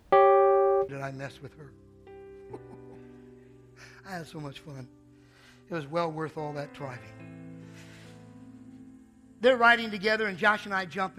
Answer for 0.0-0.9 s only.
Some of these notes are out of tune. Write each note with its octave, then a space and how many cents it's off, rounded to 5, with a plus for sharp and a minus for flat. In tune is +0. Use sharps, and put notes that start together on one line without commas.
G4 +0 C#5 +0